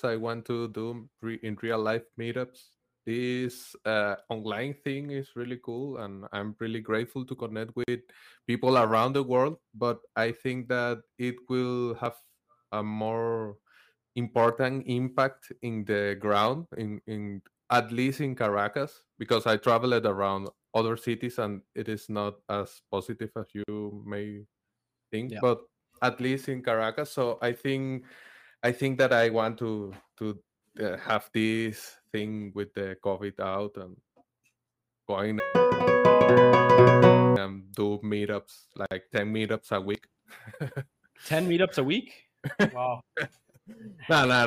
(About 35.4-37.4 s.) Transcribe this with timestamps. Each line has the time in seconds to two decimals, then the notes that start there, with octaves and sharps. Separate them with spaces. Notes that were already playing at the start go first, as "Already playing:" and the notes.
Already playing: C#5
35.55 B3 B4
35.72 B4
35.80 B3
35.87 C#5
36.05 G#3 B4
36.21 C#5
36.29 B2
36.37 B4
36.53 B3 C#5
36.69 B4
36.78 B2
36.87 C#5
37.02 F#3 B4